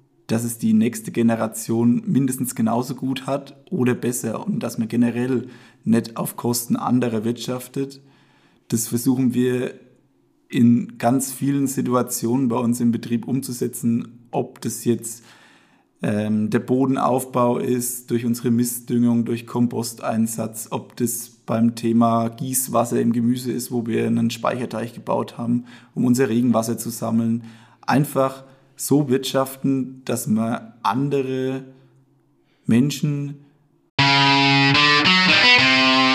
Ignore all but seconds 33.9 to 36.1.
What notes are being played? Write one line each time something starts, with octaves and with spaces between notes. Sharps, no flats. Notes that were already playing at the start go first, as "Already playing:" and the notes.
C#3
D3
F#3
D#3 G3
B3
C3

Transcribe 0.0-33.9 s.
dass es die nächste Generation mindestens genauso gut hat oder besser und dass man generell nicht auf Kosten anderer wirtschaftet. Das versuchen wir in ganz vielen Situationen bei uns im Betrieb umzusetzen, ob das jetzt ähm, der Bodenaufbau ist, durch unsere Mistdüngung, durch Komposteinsatz, ob das beim Thema Gießwasser im Gemüse ist, wo wir einen Speicherteich gebaut haben, um unser Regenwasser zu sammeln. Einfach so wirtschaften, dass man andere Menschen